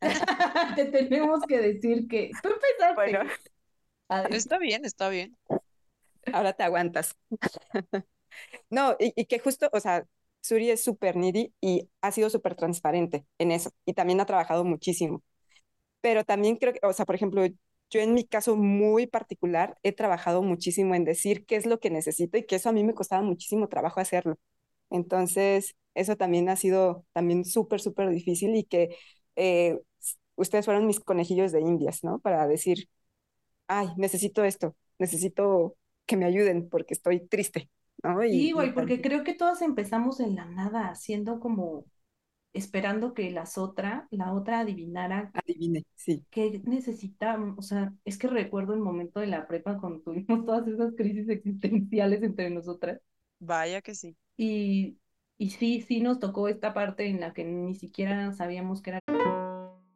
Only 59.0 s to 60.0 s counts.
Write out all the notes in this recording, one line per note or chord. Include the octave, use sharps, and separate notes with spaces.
D4
A#4
B4
F#3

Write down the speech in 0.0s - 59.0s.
Te tenemos que decir que tú empezaste. Bueno, está bien, está bien. Ahora te aguantas. no, y, y, que justo, o sea, Suri es súper needy y ha sido súper transparente en eso y también ha trabajado muchísimo. Pero también creo que, o sea, por ejemplo, yo en mi caso muy particular he trabajado muchísimo en decir qué es lo que necesito y que eso a mí me costaba muchísimo trabajo hacerlo. Entonces, eso también ha sido también súper, súper difícil y que eh, ustedes fueron mis conejillos de indias, ¿no? Para decir, ay, necesito esto, necesito que me ayuden porque estoy triste, ¿no? sí, güey, porque creo que todas empezamos en la nada, haciendo como esperando que las otra, la otra adivinara. Adivine, sí. ¿Qué necesitamos? O sea, es que recuerdo el momento de la prepa cuando tuvimos todas esas crisis existenciales entre nosotras. Vaya que sí. Y, y sí, sí nos tocó esta parte en la que ni siquiera sabíamos qué era